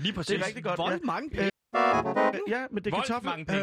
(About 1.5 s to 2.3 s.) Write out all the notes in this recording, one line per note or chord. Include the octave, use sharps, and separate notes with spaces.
A#3 B3 F#4 D5 E5 F5
D#2 A2 E4 F#4 G#4 G#5
C#3 F#3 A3
G#3 A3 C4 D#4 B4 D#5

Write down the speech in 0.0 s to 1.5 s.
Lige præcis. Det er rigtig godt. Vold ja. mange penge.